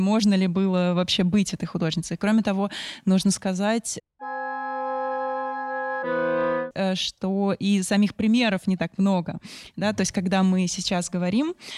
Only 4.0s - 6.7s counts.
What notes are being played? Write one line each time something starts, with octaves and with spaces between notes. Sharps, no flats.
C4 G#5
E3 B3 C5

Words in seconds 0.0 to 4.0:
можно ли было вообще быть этой художницей. Кроме того, нужно сказать,